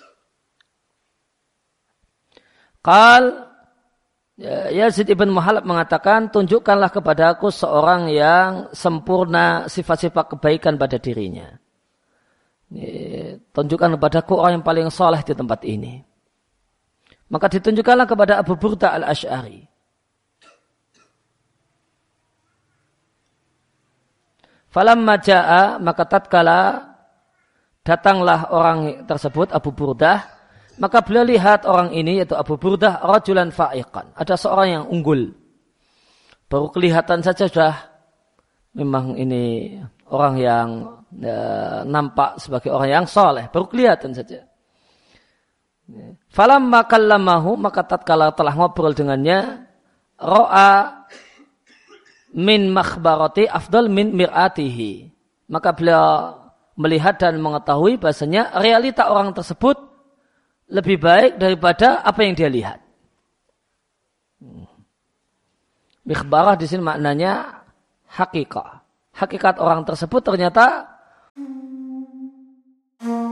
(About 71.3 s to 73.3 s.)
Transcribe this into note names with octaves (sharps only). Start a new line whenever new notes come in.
C#4
C4
A#3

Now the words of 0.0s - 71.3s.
Kal ya, Yazid ibn Muhalab mengatakan, tunjukkanlah kepadaku seorang yang sempurna sifat-sifat kebaikan pada dirinya. Tunjukkan kepadaku orang yang paling soleh di tempat ini. Maka ditunjukkanlah kepada Abu Burda al-Ash'ari. Falamma ja'a maka tatkala datanglah orang tersebut Abu Burdah. Maka beliau lihat orang ini yaitu Abu Burdah rajulan fa'iqan. Ada seorang yang unggul. Baru kelihatan saja sudah. Memang ini orang yang ya, nampak sebagai orang yang soleh. Baru kelihatan saja. Falam makallamahu maka tatkala telah ngobrol dengannya ro'a min makhbarati afdal min mir'atihi. Maka beliau melihat dan mengetahui bahasanya realita orang tersebut lebih baik daripada apa yang dia lihat. Mikhbarah di sini maknanya hakikat. Hakikat orang tersebut ternyata